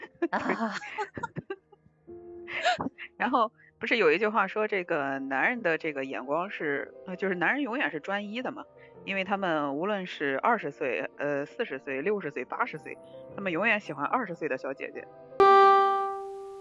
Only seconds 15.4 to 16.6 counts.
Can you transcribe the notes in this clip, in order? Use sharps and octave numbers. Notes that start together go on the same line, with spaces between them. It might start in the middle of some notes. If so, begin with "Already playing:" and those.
Already playing: G4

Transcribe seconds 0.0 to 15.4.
啊，然后不是有一句话说，这个男人的这个眼光是，呃，就是男人永远是专一的嘛。因为他们无论是二十岁、呃四十岁、六十岁、八十岁，他们永远喜欢二十岁的小姐姐。